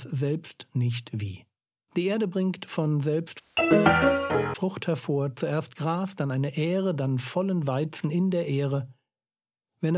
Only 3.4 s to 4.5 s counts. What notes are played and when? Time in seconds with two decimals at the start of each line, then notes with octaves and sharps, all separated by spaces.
3.57 E4 E5 E7
3.71 E3 G#3
3.86 E2 D5 G5 F6 B6 D7
4.02 C#4
4.30 F1 G#4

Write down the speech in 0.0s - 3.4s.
selbst nicht wie. Die Erde bringt von selbst